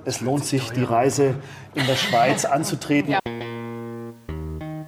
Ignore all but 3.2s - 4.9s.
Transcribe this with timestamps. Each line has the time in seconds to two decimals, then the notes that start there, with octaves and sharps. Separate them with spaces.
3.26 A#2
3.41 A#2
4.29 D#2
4.61 D#3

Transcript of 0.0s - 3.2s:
Es lohnt sich, die Reise in der Schweiz anzutreten Ja.